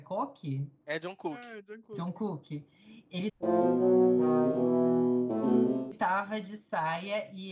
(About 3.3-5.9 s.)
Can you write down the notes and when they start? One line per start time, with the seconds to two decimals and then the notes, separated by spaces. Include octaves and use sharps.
3.41 A2 F3
3.61 B2
3.79 B2 F#3
4.17 D#3
4.44 C3
4.54 B2 E3
5.29 A2 A3
5.42 C3
5.47 B2
5.66 C3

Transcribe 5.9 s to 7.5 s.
tava de saia e